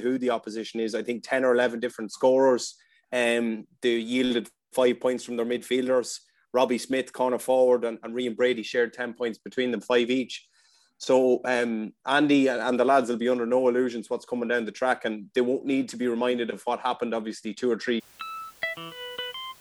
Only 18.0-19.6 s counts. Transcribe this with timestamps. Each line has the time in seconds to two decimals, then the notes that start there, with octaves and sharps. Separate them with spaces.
18.21 E6
18.63 E5
18.77 E3
18.92 B4
19.19 B4
19.34 C6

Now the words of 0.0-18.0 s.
who the opposition is. I think 10 or 11 different scorers. Um, they yielded five points from their midfielders. Robbie Smith, corner forward, and, and Rian Brady shared 10 points between them, five each. So um, Andy and the lads will be under no illusions what's coming down the track, and they won't need to be reminded of what happened, obviously, two or three